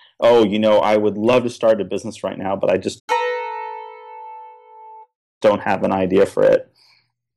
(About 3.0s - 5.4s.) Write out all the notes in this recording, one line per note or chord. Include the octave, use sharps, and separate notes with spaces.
A4 B4 A#5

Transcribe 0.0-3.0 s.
"Oh, you know, I would love to start a business right now, but I just